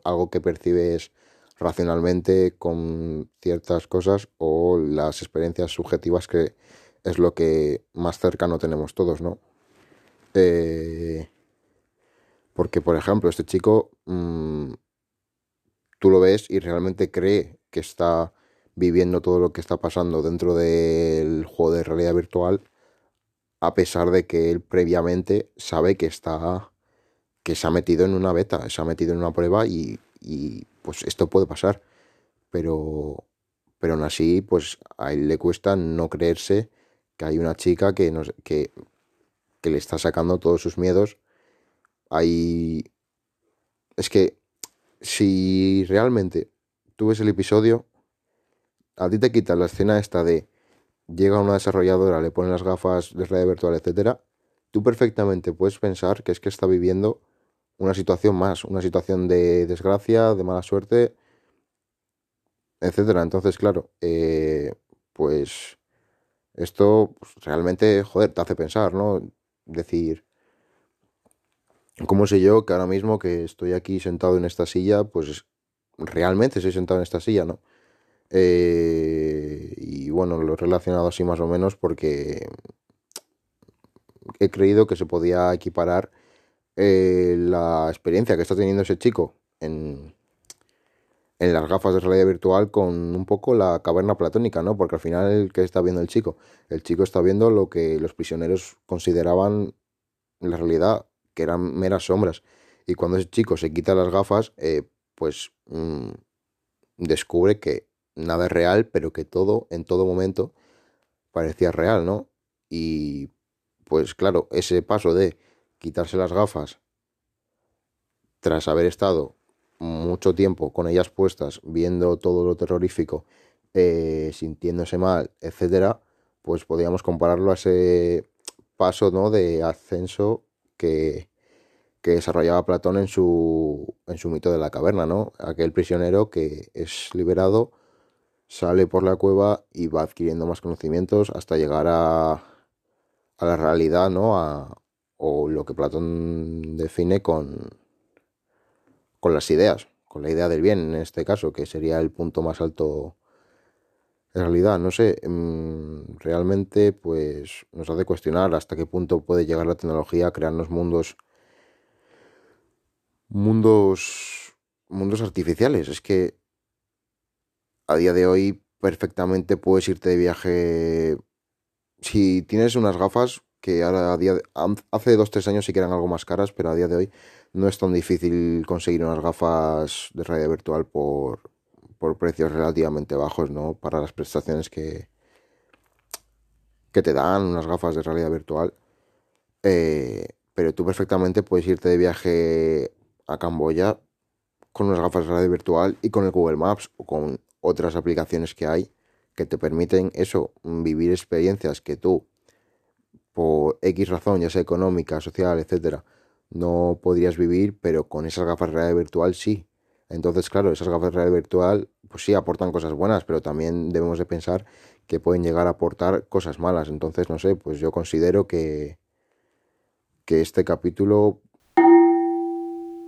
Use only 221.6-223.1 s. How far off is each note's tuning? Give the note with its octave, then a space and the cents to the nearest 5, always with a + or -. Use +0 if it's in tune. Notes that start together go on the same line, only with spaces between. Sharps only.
E4 +40 G5 -20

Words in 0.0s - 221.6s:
Algo que percibes racionalmente con ciertas cosas o las experiencias subjetivas que es lo que más cercano tenemos todos, ¿no? Eh, porque, por ejemplo, este chico, mm, tú lo ves y realmente cree que está viviendo todo lo que está pasando dentro del juego de realidad virtual a pesar de que él previamente sabe que está, que se ha metido en una beta, se ha metido en una prueba y, y pues esto puede pasar. Pero, pero aún así, pues a él le cuesta no creerse que hay una chica que, nos, que, que le está sacando todos sus miedos. Hay... Es que si realmente tú ves el episodio, a ti te quita la escena esta de llega una desarrolladora, le pone las gafas de realidad virtual, etcétera, tú perfectamente puedes pensar que es que está viviendo una situación más, una situación de desgracia, de mala suerte, etcétera. Entonces, claro, eh, pues esto pues, realmente, joder, te hace pensar, ¿no? Decir, ¿cómo sé yo que ahora mismo que estoy aquí sentado en esta silla, pues realmente estoy sentado en esta silla, ¿no? Eh, y bueno, lo he relacionado así más o menos porque he creído que se podía equiparar eh, la experiencia que está teniendo ese chico en, en las gafas de realidad virtual con un poco la caverna platónica, ¿no? Porque al final, ¿qué está viendo el chico? El chico está viendo lo que los prisioneros consideraban la realidad, que eran meras sombras. Y cuando ese chico se quita las gafas, eh, pues mm, descubre que nada es real, pero que todo, en todo momento, parecía real, ¿no? Y pues claro, ese paso de quitarse las gafas tras haber estado mucho tiempo con ellas puestas, viendo todo lo terrorífico, eh, sintiéndose mal, etcétera, pues podríamos compararlo a ese paso ¿no? de ascenso que, desarrollaba Platón en su, en su mito de la caverna, ¿no? Aquel prisionero que es liberado sale por la cueva y va adquiriendo más conocimientos hasta llegar a, a la realidad, ¿no? A, o lo que Platón define con, con las ideas, con la idea del bien en este caso, que sería el punto más alto en realidad. No sé, mm, realmente pues nos hace cuestionar hasta qué punto puede llegar la tecnología a crearnos mundos mundos mundos artificiales. Es que a día de hoy perfectamente puedes irte de viaje. Si tienes unas gafas que ahora a día hace dos tres años sí que eran algo más caras, pero a día de hoy no es tan difícil conseguir unas gafas de realidad virtual por, por precios relativamente bajos, ¿no? Para las prestaciones que, que te dan unas gafas de realidad virtual. Eh, pero tú perfectamente puedes irte de viaje a Camboya con unas gafas de realidad virtual y con el Google Maps o con otras aplicaciones que hay que te permiten eso, vivir experiencias que tú, por X razón, ya sea económica, social, etcétera, no podrías vivir, pero con esas gafas de realidad virtual sí. Entonces, claro, esas gafas de realidad virtual, pues sí, aportan cosas buenas, pero también debemos de pensar que pueden llegar a aportar cosas malas. Entonces, no sé, pues yo considero que, que este capítulo